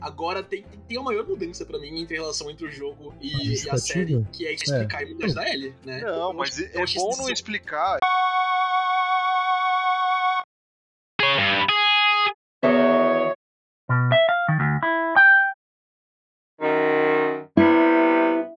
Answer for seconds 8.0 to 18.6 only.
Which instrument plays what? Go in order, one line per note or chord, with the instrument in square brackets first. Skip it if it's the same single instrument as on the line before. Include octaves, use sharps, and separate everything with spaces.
[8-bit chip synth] F#5 C#6
[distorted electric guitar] G#4 C#5
G2
G#4
[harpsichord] E2 [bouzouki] D#3 F#4 E5 [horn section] C#5
[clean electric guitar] B2
E5
F5
D#3
D2
E4
G5
[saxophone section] F#2 D#3
[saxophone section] C3 G3 B3 [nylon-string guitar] E4